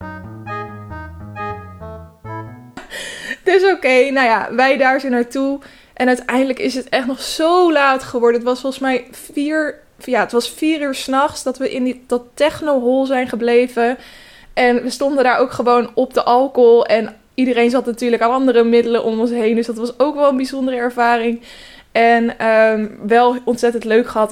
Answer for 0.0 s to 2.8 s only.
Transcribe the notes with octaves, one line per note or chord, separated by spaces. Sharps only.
F#2 D#4
A2
A2 G#4 D#5 G#5
G#2
E2 D#4
G#2
G#2 G#4 D#5 G#5
F#2
E2 A3
A2 E4 A4
B2